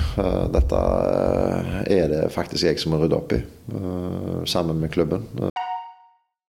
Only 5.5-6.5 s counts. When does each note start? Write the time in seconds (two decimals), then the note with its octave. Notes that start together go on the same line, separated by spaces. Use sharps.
5.56 F#5 A#5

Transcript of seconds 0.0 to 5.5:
uh, dette uh, er det faktisk jeg som må rydde opp i. sammen med klubben.